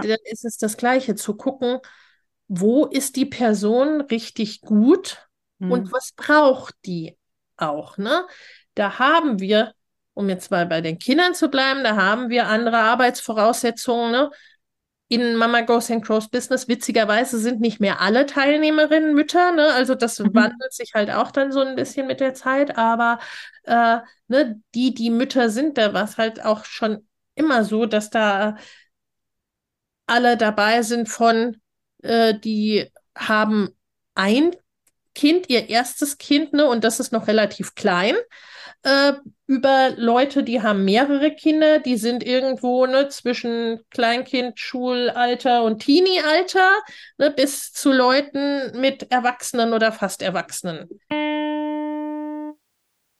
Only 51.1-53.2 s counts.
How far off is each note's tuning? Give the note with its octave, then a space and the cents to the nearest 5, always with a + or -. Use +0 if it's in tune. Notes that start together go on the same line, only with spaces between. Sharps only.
D4 +45